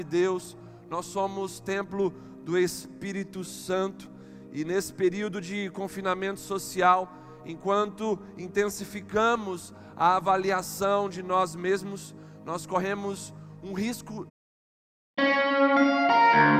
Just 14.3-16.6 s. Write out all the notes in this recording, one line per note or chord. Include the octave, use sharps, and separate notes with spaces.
C#4
F5
A#4
D2